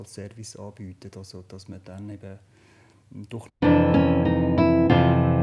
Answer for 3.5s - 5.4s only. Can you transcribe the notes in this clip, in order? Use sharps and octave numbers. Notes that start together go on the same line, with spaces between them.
F2 C3 E3 D4
C#4
D#4
E4
F2 C3 E3 F4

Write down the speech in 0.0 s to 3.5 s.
als Service anbieten, also dass man dann eben doch